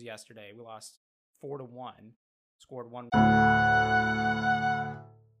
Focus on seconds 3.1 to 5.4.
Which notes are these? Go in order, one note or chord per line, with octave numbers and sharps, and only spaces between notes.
D2 A2 F#5